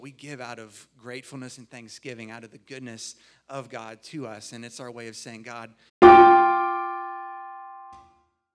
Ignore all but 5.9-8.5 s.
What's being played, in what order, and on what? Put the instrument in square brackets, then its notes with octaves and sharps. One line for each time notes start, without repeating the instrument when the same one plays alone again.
[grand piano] F4 G5 D6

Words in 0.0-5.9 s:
we give out of gratefulness and thanksgiving, out of the goodness of God to us. And it's our way of saying, God,